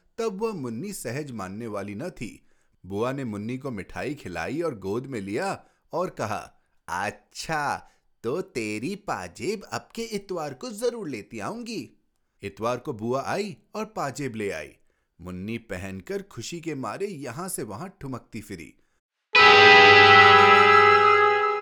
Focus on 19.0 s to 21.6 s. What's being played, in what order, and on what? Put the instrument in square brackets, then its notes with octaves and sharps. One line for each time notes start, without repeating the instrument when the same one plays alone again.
[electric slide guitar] G4 B4 [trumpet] G#4 [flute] E6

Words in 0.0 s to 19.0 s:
तब वह मुन्नी सहज मानने वाली न थी। बुआ ने मुन्नी को मिठाई खिलाई और गोद में लिया और कहा अच्छा तो तेरी पाजेब अब के इतवार को ज़रूर लेती आऊँगी. इतवार को बुआ आई और पाजेब ले आई। मुन्नी पहनकर खुशी के मारे यहाँ से वहाँ ठुमकती फिरी।